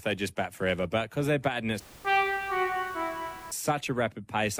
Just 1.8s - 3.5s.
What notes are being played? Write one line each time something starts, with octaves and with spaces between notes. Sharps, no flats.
G4
F#4
E4